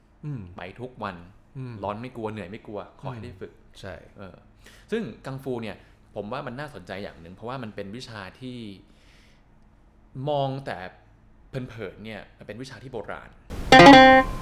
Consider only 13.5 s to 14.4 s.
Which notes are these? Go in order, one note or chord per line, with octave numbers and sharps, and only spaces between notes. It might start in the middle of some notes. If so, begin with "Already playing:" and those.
C4
F3
C#4
C4